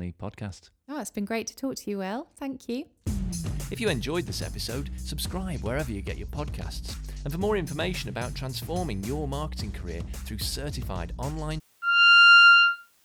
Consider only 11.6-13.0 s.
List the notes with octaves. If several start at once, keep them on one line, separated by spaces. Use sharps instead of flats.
F6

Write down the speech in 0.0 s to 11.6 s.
the podcast. Oh, it's been great to talk to you, Will. Thank you. If you enjoyed this episode, subscribe wherever you get your podcasts. And for more information about transforming your marketing career through certified online